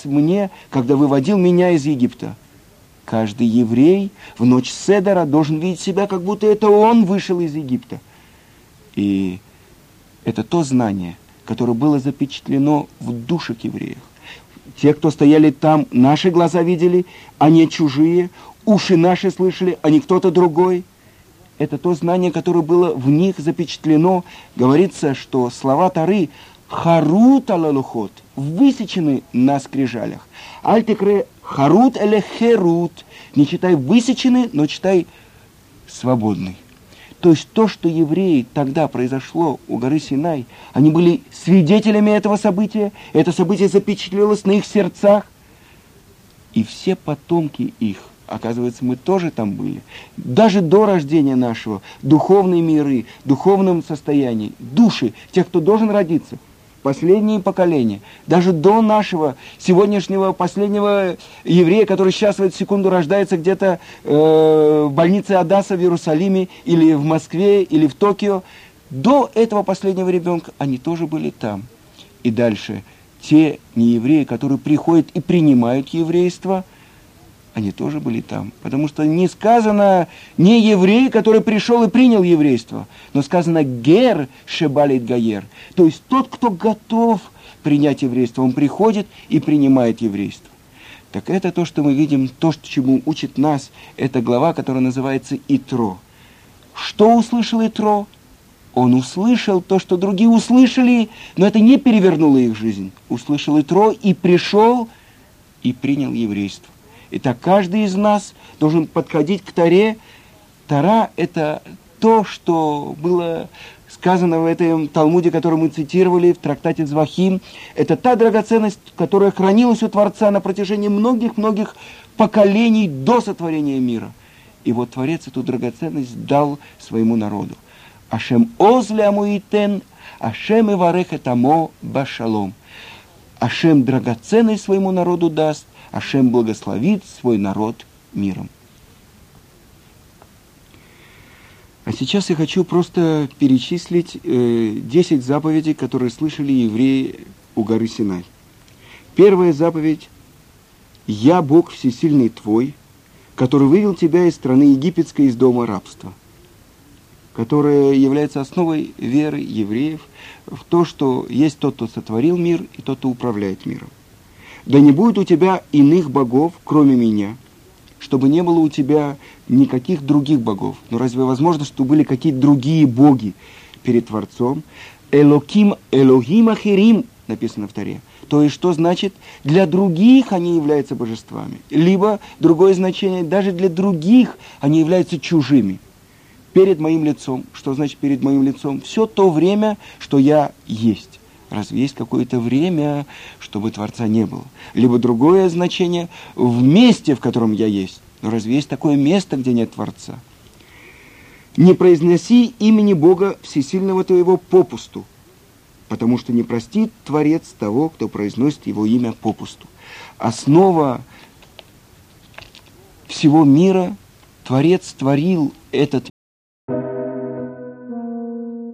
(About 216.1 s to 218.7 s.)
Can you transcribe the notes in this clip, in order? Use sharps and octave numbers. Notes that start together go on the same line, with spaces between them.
C3 B3 D#4
B3
A#3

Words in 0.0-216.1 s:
мне, когда выводил меня из Египта. Каждый еврей в ночь Седора должен видеть себя, как будто это он вышел из Египта. И это то знание, которое было запечатлено в душах евреев. Те, кто стояли там, наши глаза видели, а не чужие, уши наши слышали, а не кто-то другой. Это то знание, которое было в них запечатлено. Говорится, что слова Тары харут алалухот, высечены на скрижалях. Альтекре харут или херут, не читай высечены, но читай свободный. То есть то, что евреи тогда произошло у горы Синай, они были свидетелями этого события, это событие запечатлелось на их сердцах, и все потомки их, оказывается, мы тоже там были, даже до рождения нашего, духовные миры, духовном состоянии, души, тех, кто должен родиться– последние поколения, даже до нашего сегодняшнего последнего еврея, который сейчас в эту секунду рождается где-то э, в больнице Адаса в Иерусалиме или в Москве или в Токио, до этого последнего ребенка они тоже были там. И дальше те неевреи, которые приходят и принимают еврейство, они тоже были там. Потому что не сказано не еврей, который пришел и принял еврейство, но сказано гер шебалит гаер. То есть тот, кто готов принять еврейство, он приходит и принимает еврейство. Так это то, что мы видим, то, чему учит нас эта глава, которая называется Итро. Что услышал Итро? Он услышал то, что другие услышали, но это не перевернуло их жизнь. Услышал Итро и пришел и принял еврейство. Итак, каждый из нас должен подходить к Таре. Тара– это то, что было сказано в этом Талмуде, который мы цитировали в трактате Звахим. Это та драгоценность, которая хранилась у Творца на протяжении многих-многих поколений до сотворения мира. И вот Творец эту драгоценность дал своему народу. Ашем озля муитен, Ашем и варехетамо башалом. Ашем драгоценность своему народу даст, Ашем благословит свой народ миром. А сейчас я хочу просто перечислить э, 10 заповедей, которые слышали евреи у горы Синай. Первая заповедь– «Я Бог всесильный твой, который вывел тебя из страны египетской, из дома рабства», которая является основой веры евреев в то, что есть тот, кто сотворил мир, и тот, кто управляет миром. «Да не будет у тебя иных богов, кроме меня», чтобы не было у тебя никаких других богов. Но разве возможно, что были какие-то другие боги перед Творцом? Элоким, Элохим Ахирим, написано в Таре. То есть, что значит, для других они являются божествами. Либо, другое значение, даже для других они являются чужими. Перед моим лицом. Что значит перед моим лицом? Все то время, что я есть. Разве есть какое-то время, чтобы Творца не было? Либо другое значение– в месте, в котором я есть. Но разве есть такое место, где нет Творца? Не произноси имени Бога Всесильного твоего попусту, потому что не простит Творец того, кто произносит его имя попусту. Основа всего мира, Творец творил этот